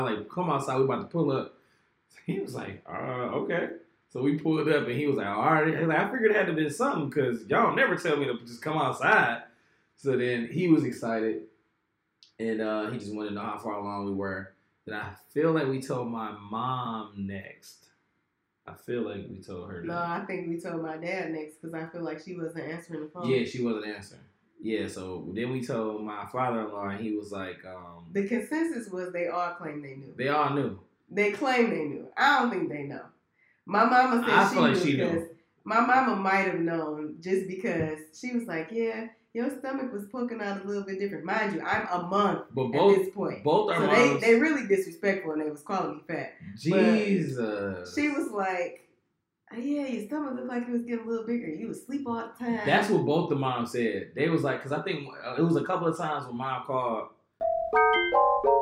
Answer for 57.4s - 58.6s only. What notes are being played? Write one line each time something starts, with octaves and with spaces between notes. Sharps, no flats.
E5 F5
A4 F#5 A#5 D#6 G6 C#7
F4 G6 C7 G7
B4 C#5 D5 G5 G#5 C6
G#4 A4 C#5 F5 A#5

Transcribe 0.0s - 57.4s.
Like, come outside. We about to pull up. So he was like, "Uh, okay." So we pulled up, and he was like, "All right." Like, I figured it had to be something because y'all never tell me to just come outside. So then he was excited, and uh, he just wanted to know how far along we were. Then I feel like we told my mom next. I feel like we told her. No, Next. I think we told my dad next because I feel like she wasn't answering the phone. Yeah, she wasn't answering. Yeah, so then we told my father-in-law, and he was like, um, The consensus was they all claimed they knew. they all knew. They claim they knew. I don't think they know. My mama said I she feel like knew she knew. my mama might have known just because she was like, "Yeah, your stomach was poking out a little bit different." Mind you, I'm a month But at this point, both our so they moms. they really disrespectful and they was calling me fat. Jesus. She was like, "Yeah, your stomach looked like it was getting a little bigger. You would sleep all the time." That's what both the moms said. They was like, because I think uh, it was a couple of times when mom called,